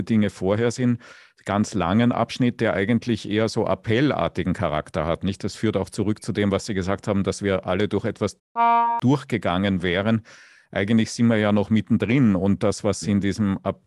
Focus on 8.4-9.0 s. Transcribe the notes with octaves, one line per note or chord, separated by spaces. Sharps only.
A#3